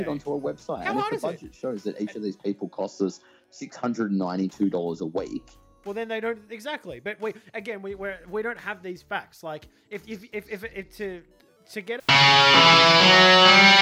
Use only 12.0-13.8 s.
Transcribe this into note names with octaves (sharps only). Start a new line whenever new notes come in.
C#3
E3
F#3
G3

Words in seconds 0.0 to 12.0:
day. onto a website. How and hard if the is it? budget shows that each of these people costs us six hundred and ninety-two dollars a week. Well, then they don't exactly. But we again, we we're, we don't have these facts. Like if if if, if, if to to get